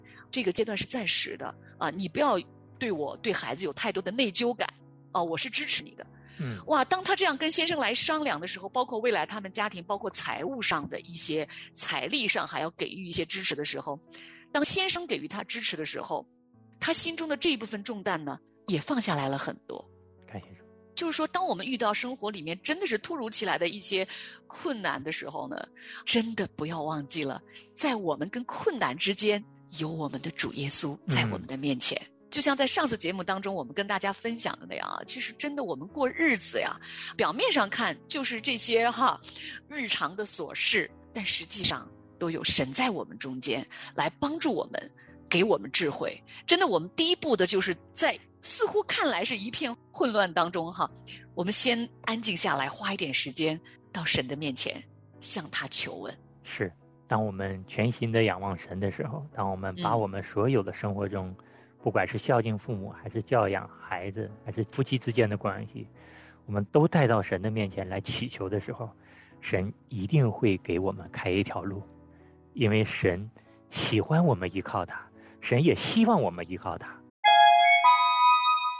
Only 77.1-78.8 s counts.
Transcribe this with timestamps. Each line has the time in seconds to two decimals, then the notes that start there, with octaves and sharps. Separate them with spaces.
77.24 F5 G#5 C7
77.64 C#7
77.84 B5 D#6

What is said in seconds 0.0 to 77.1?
这个阶段是暂时的啊，你不要对我对孩子有太多的内疚感啊，我是支持你的。嗯，哇！当他这样跟先生来商量的时候，包括未来他们家庭，包括财务上的一些财力上，还要给予一些支持的时候，当先生给予他支持的时候，他心中的这一部分重担呢，也放下来了很多。看先生，就是说，当我们遇到生活里面真的是突如其来的一些困难的时候呢，真的不要忘记了，在我们跟困难之间，有我们的主耶稣在我们的面前。就像在上次节目当中，我们跟大家分享的那样啊，其实真的我们过日子呀，表面上看就是这些哈，日常的琐事，但实际上都有神在我们中间来帮助我们，给我们智慧。真的，我们第一步的就是在似乎看来是一片混乱当中哈，我们先安静下来，花一点时间到神的面前，向他求问。是，当我们全心的仰望神的时候，当我们把我们所有的生活中，不管是孝敬父母，还是教养孩子，还是夫妻之间的关系，我们都带到神的面前来祈求的时候，神一定会给我们开一条路，因为神喜欢我们依靠他，神也希望我们依靠他。